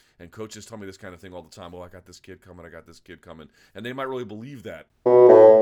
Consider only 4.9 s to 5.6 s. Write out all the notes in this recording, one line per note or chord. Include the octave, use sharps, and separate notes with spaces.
B2
A2